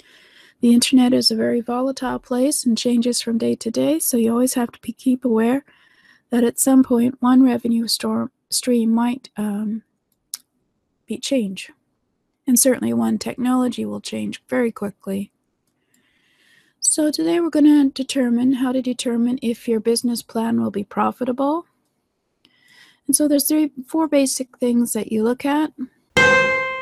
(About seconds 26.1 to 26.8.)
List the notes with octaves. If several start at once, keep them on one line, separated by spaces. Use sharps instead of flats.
C5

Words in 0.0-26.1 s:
The internet is a very volatile place and changes from day to day, so you always have to be, keep aware that at some point one revenue storm, stream might um, be change. And certainly one technology will change very quickly. So today we're going to determine how to determine if your business plan will be profitable. And so there's three, four basic things that you look at